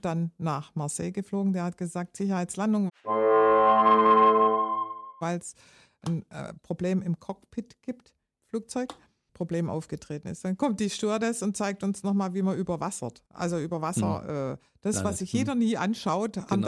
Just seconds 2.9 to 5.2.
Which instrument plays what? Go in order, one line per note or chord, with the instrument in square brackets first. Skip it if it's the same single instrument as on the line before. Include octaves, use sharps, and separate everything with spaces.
[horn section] A2 [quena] C6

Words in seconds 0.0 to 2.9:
dann nach Marseille geflogen. Der hat gesagt Sicherheitslandung,